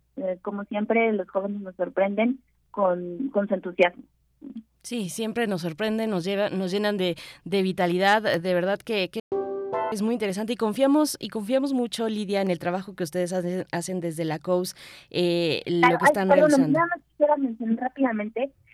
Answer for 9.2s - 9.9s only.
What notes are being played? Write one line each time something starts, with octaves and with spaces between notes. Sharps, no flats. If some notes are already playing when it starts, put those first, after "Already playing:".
G4
B4 E5 A5 C6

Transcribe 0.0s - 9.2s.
Eh, como siempre, los jóvenes nos sorprenden con, con su entusiasmo. Sí, siempre nos sorprenden, nos lleva, nos llenan de, de vitalidad, de verdad que, que,